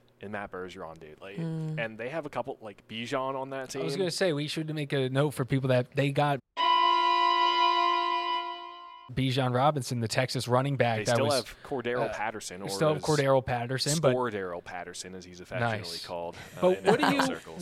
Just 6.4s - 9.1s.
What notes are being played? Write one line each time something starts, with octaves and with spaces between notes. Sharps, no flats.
F4 B5